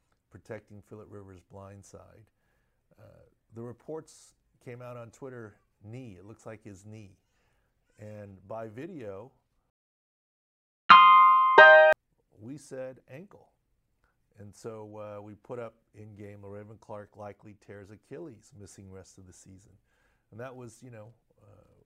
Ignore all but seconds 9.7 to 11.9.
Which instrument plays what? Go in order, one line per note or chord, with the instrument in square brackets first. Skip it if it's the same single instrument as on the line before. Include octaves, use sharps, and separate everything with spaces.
[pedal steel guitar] C6 D#6 F6
[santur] D#5 G5 A#5